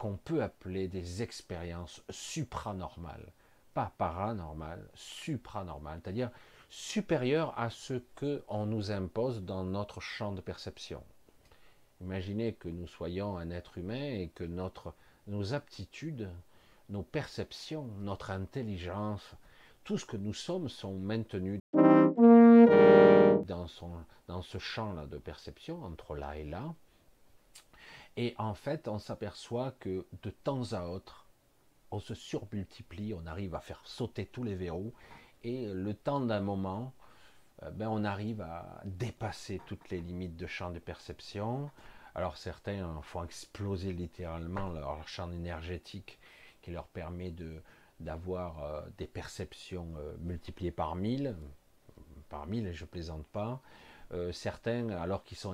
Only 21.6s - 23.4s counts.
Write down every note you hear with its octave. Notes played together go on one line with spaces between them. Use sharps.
E3 G3 C4 D4 D#4
A#3
A#1 G2 D#3 G3 G#3 A#4